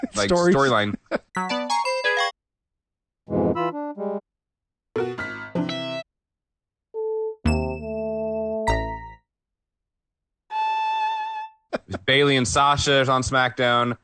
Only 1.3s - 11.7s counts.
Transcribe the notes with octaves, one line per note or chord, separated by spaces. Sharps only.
F#3 B6
B3 D5 A5
G#5 A#5 C#6 C7
C5 B5 C7
G#4 B4 D5 G#6
F5 G5 C#6
F2 G#2 B2 E3 G#3
E3 F4 B5 E6
D4
G3 G#3
B2 F#4 A4 A#4
G#1 F6 B6
C3 E3 F3 D4
E5
A4
D#2 C3 E7
A3
A1 A#5 B6
A5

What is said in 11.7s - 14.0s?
Bayley and Sasha is on SmackDown.